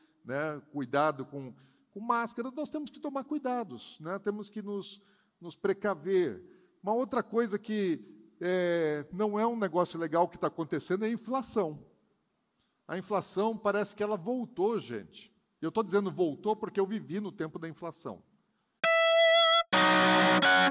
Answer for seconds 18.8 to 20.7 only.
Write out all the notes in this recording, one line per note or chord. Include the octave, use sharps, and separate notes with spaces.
E5
F#3 D#4
C#4 F#5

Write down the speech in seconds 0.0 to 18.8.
né, cuidado com, com máscara, nós temos que tomar cuidados, né, temos que nos, nos precaver. Uma outra coisa que é, não é um negócio legal que está acontecendo é a inflação. A inflação parece que ela voltou, gente. Eu estou dizendo voltou porque eu vivi no tempo da inflação.